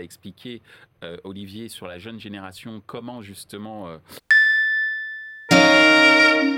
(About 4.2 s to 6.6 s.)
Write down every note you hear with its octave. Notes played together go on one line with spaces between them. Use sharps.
A6
C#4 D#4 A#4 F5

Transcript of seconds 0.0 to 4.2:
as expliqué, euh, Olivier, sur la jeune génération, comment justement